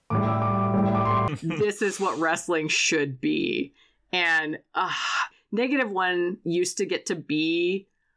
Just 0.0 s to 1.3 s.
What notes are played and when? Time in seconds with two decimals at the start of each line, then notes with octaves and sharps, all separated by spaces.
0.10 A2 G3 D6
0.26 E6
0.42 D6
0.74 A2 G3
0.95 D6
1.05 C6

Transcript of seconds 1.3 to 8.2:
this is what wrestling should be." And uh, Negative One used to get to be